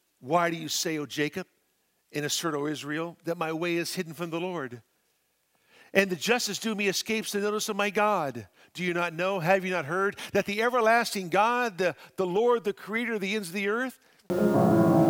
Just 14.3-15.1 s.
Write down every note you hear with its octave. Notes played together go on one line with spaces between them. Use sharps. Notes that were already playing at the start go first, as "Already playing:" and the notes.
Already playing: F#2 F3
G#3
A1
A2
D#3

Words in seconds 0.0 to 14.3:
why do you say, O Jacob, and assert, O Israel, that my way is hidden from the Lord? And the justice due me escapes the notice of my God. Do you not know, have you not heard, that the everlasting God, the, the Lord, the creator of the ends of the earth,